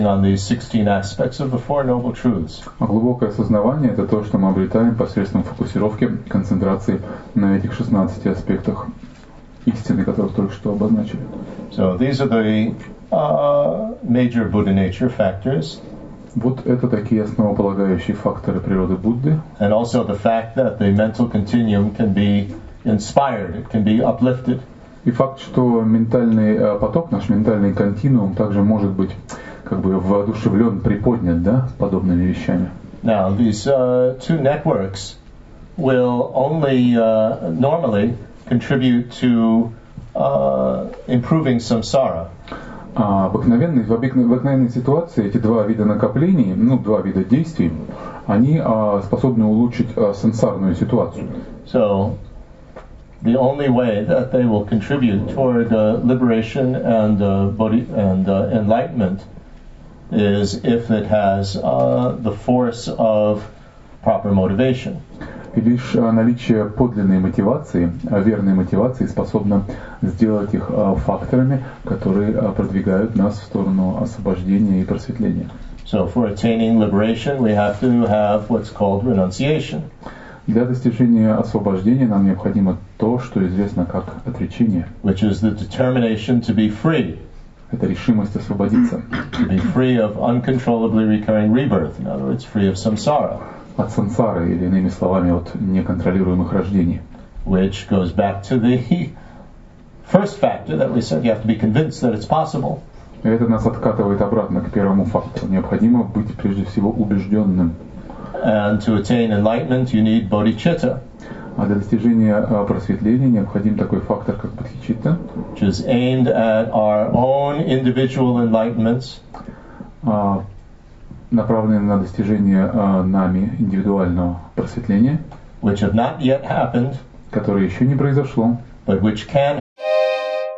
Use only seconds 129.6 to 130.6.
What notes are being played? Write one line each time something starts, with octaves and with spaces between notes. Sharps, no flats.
C5 D#5 G5